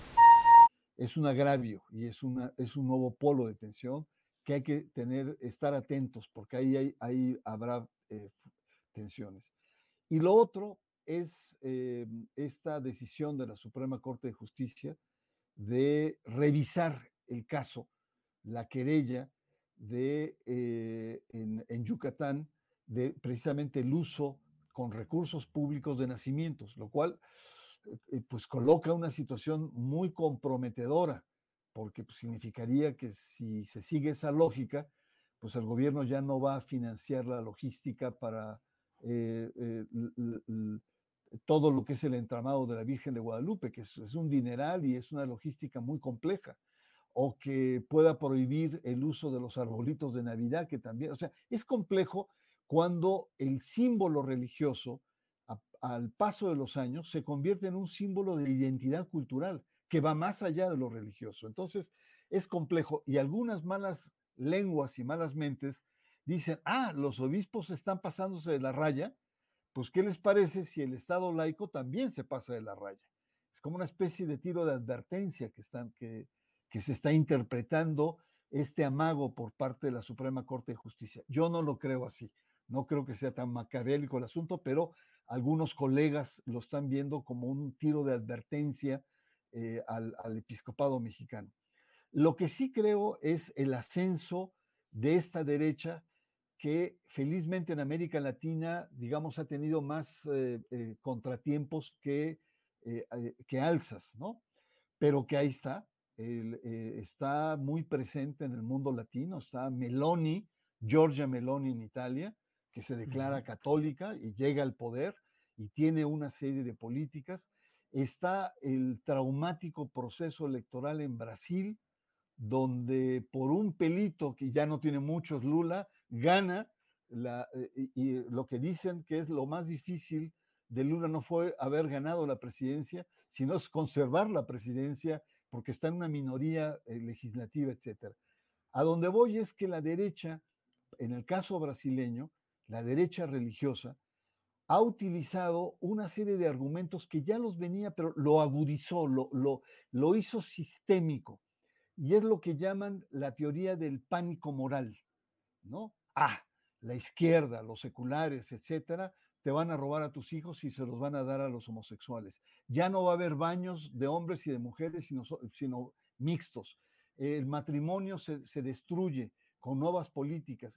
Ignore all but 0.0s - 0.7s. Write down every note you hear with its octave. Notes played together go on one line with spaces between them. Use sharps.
A#5